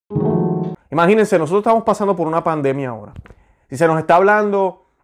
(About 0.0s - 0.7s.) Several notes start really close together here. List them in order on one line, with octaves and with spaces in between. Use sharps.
G#3 D#3 F#3 A3 F3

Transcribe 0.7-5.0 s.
Imagínense, nosotros estamos pasando por una pandemia ahora. Si se nos está hablando